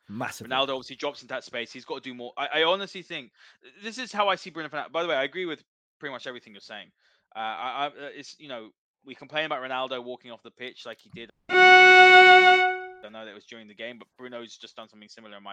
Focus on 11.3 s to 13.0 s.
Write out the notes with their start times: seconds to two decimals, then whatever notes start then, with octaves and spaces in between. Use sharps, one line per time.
11.52 F#4 F#5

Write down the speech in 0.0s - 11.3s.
Massive. Ronaldo obviously drops into that space. He's got to do more. I, I honestly think this is how I see Bruno Fernandes. By the way, I agree with pretty much everything you're saying. Uh, I, I, it's you know we complain about Ronaldo walking off the pitch like he did.